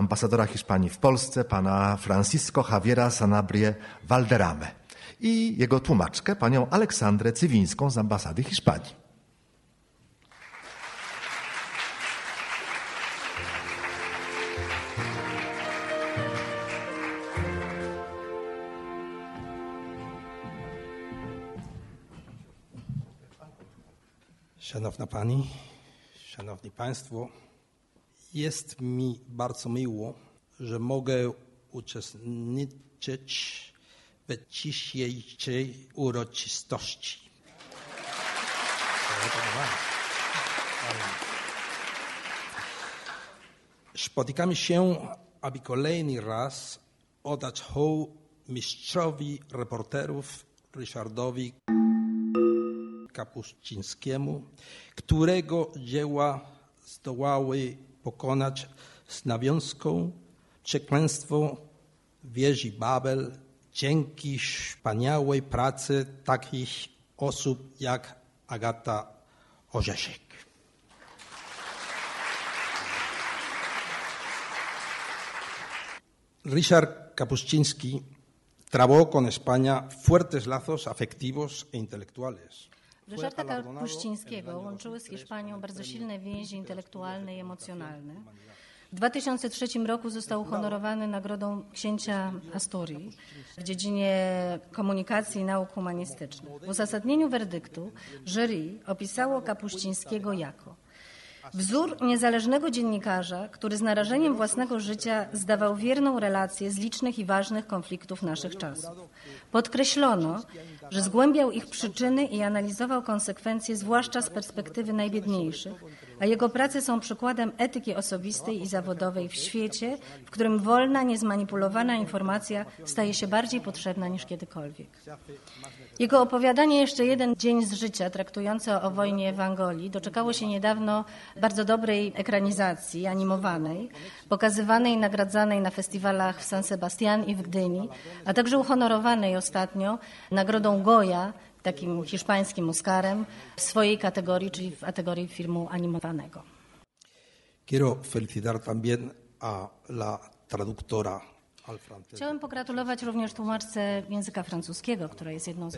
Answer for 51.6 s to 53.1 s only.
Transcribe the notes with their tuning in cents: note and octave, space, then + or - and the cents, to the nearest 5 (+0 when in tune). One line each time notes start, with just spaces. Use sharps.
A3 +20 E4 +0
F4 -20 B4 -10